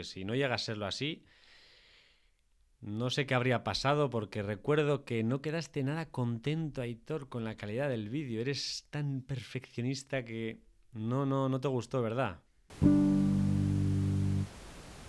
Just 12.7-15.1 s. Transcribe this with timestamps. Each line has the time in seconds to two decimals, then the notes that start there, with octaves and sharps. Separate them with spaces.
12.82 G1 G2 C3 D4